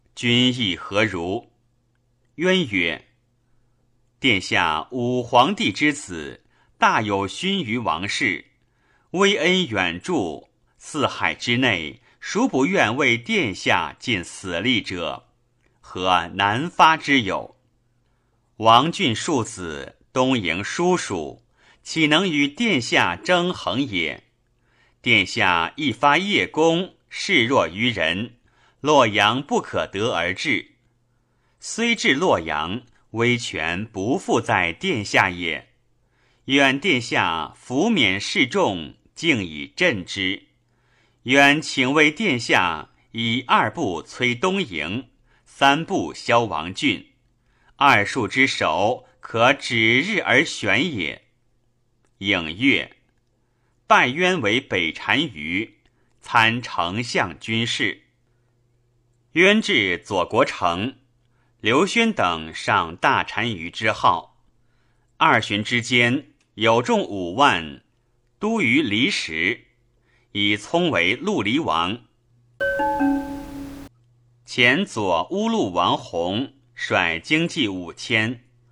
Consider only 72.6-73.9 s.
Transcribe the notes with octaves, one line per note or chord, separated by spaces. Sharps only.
C#5
D#4
C#4